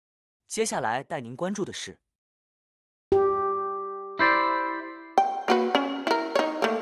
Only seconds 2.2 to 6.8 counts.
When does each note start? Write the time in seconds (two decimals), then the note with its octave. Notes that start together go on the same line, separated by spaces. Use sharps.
3.12 G4
4.19 E4 C5 D5
5.18 G5
5.48 A#3 F#4 B4
5.75 C#4
6.07 E4 A#4
6.35 D#4 C#5
6.62 A3 A#3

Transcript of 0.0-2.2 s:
接下来带您关注的是，